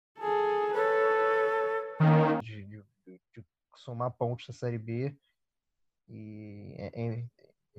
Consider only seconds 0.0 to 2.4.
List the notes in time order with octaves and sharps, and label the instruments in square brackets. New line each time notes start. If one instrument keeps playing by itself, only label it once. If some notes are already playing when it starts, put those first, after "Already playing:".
[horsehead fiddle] G#4 A4
[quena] A4 [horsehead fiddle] B4 C#5
[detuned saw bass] D#3 [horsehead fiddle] A#3 C#4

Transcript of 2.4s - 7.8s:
de, de, de, somar pontos na Série B. E é, é, a